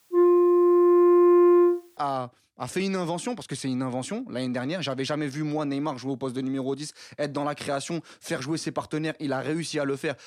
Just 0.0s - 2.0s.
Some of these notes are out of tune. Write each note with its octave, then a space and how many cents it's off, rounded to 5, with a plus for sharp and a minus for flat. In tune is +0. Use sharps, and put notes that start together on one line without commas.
F4 +10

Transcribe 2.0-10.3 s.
a, a fait une invention, parce que c'est une invention. L'année dernière, j'avais jamais vu, moi, Neymar jouer au poste de numéro 10, être dans la création, faire jouer ses partenaires. Il a réussi à le faire.